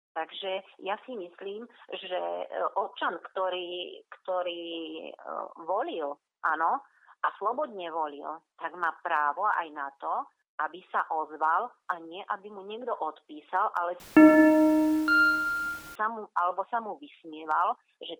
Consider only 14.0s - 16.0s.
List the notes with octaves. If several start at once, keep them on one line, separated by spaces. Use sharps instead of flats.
D#4
F6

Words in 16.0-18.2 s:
sa mu, alebo sa mu vysmieval, že